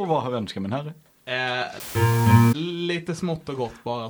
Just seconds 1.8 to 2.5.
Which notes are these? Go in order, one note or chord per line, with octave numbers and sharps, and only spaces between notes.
A#2
A#2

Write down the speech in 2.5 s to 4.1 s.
lite smått och gott bara